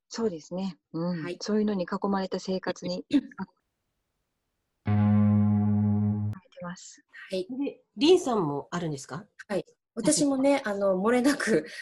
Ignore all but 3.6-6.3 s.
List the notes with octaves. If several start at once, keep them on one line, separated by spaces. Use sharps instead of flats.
G#2